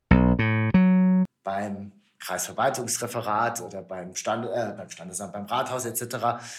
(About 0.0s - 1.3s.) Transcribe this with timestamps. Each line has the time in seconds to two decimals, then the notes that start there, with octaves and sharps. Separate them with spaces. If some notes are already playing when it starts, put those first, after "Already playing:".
0.11 B1
0.39 A2
0.74 F#3